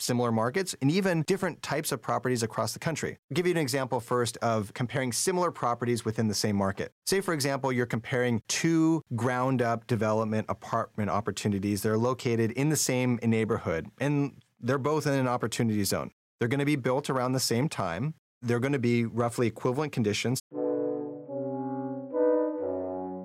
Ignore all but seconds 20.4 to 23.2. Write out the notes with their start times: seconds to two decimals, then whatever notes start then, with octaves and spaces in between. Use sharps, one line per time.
20.52 B2 D3
21.26 C3 C#4
22.11 D4 D#4 B4
22.59 F#2